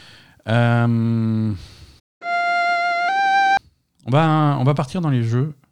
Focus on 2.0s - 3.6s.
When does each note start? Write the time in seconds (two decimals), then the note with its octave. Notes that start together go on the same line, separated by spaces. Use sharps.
2.24 F5
3.08 G5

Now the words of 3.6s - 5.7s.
on, va, on va partir dans les jeux